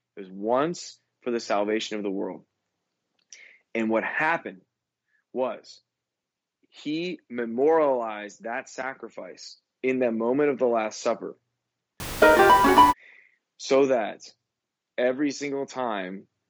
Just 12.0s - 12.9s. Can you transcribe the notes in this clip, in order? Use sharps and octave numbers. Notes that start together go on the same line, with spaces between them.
D#4 A#4 B4 D#5
F4 G4
B5
C#4 E4 F#4
D4 B5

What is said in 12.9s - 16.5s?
so that every single time